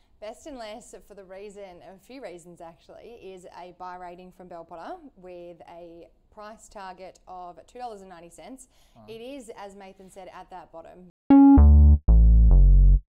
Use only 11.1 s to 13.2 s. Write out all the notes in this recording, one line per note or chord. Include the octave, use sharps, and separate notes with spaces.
C#4
D2
A1
F#1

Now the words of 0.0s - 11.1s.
Best and less for the reason, a few reasons actually, is a buy rating from Bell Potter with a price target of $2.90. Oh. It is, as Nathan said, at that bottom.